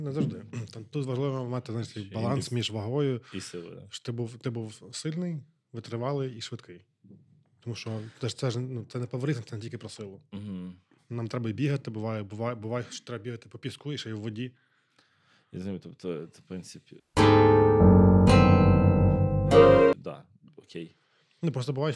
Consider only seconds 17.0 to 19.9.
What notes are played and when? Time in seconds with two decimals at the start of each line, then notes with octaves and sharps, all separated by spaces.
17.17 D2 G#2 B2 G4 A4 B5
17.80 F#1
18.27 G1 C3 D#3 B3 C4
19.51 C#3 F3 A#4 C5 F5 D6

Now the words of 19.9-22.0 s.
да, окей. Ну, просто бувають